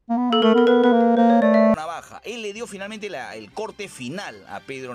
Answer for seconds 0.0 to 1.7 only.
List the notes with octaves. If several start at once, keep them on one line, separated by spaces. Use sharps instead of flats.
A#3
B3
A#3 A4
A3 A#4
B3 A#4
B3 B4
B3 B4
A#3
B4
A#3 C5
C#5
A3 D5
E5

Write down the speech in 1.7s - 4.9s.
Navaja. Él le dio finalmente el corte final a Pedro